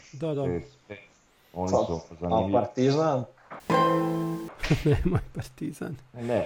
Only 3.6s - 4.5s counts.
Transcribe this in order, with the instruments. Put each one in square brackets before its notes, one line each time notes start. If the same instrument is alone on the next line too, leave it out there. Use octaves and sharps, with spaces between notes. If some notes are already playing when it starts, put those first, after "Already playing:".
[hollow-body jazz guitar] E3 A3 [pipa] B4 C5 G5